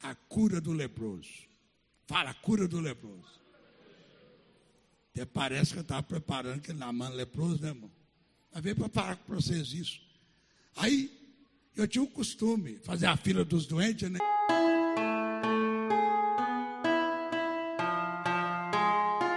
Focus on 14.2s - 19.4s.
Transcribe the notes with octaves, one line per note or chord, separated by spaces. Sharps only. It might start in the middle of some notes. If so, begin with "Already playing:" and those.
Already playing: G#4
E4
A3
A3
G#4
B3
E4
E4
F3
F3
G#3
F4